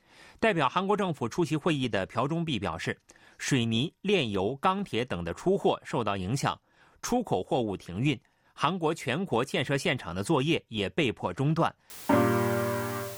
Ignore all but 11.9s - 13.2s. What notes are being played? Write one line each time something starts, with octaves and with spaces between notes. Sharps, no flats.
G2 A#2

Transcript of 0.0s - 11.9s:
代表韩国政府出席会议的朴忠弼表示，水泥、炼油、钢铁等的出货受到影响，出口货物停运。韩国全国建设现场的作业也被迫中断，